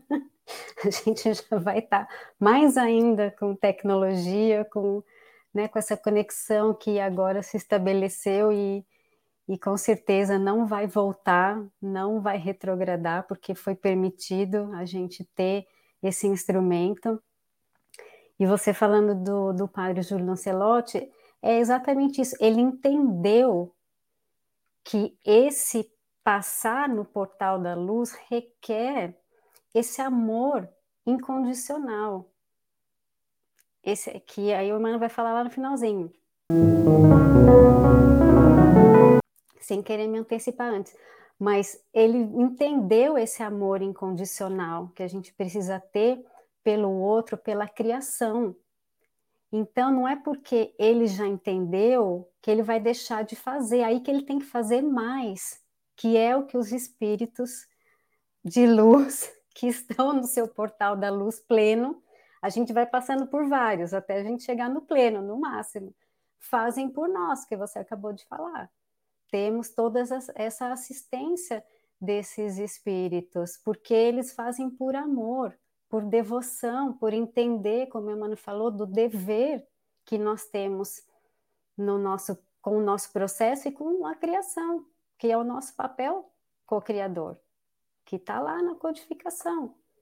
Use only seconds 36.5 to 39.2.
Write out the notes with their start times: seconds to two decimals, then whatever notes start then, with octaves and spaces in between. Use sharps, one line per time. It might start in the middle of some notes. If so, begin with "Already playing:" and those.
Already playing: E3 E4
36.62 G#2
36.87 D#3
37.04 D#4
37.11 C#2 C#4
37.35 B2
37.48 B3
37.60 C#2
37.84 B2 C#4
38.08 C#2
38.21 E4
38.29 D#4
38.33 B2 C#4
38.44 D#3 D#4
38.58 E3 F#3 F#4
38.76 A3 A4
38.83 C#3
38.94 B3 B4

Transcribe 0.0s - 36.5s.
a gente já vai estar tá mais ainda com tecnologia, com, né, com essa conexão que agora se estabeleceu e, e com certeza não vai voltar, não vai retrogradar, porque foi permitido a gente ter esse instrumento. E você falando do, do padre Júlio Lancelotti, é exatamente isso. Ele entendeu que esse passar no portal da luz requer esse amor incondicional. Esse que aí o Emmanuel vai falar lá no finalzinho,